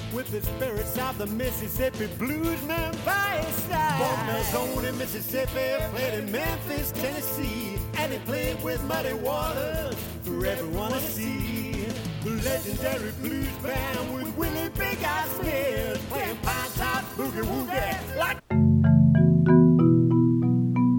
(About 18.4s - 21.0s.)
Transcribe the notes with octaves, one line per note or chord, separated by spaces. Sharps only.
F#2 C#3 E3 A3
F#2 C#3 E3 A3
E3 B3 F#4
E3 B3 F#4
B2 B3 E4
B2 B3 E4
B2 F#3 B3
B2 F#3 B3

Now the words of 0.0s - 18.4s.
With the spirits of the Mississippi bluesman by his side. Born in Mississippi, played in Memphis, Tennessee. And he played with Muddy Waters for everyone to see. The legendary blues band with Willie Big Eye Smith playing pine top boogie woogie like